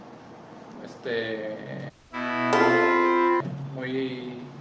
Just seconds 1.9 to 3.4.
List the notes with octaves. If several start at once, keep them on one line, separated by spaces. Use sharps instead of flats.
B2 E4
C4 F4 A4 B5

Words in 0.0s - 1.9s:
este,